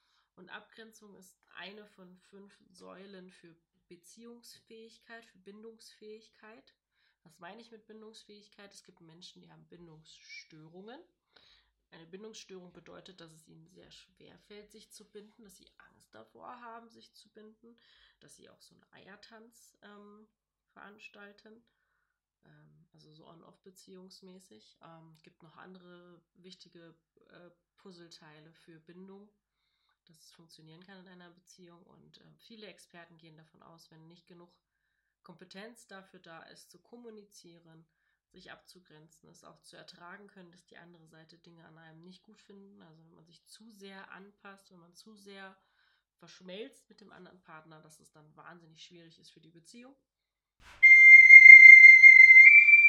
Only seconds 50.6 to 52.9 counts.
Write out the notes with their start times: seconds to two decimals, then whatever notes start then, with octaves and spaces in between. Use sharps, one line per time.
50.83 C7
52.46 D7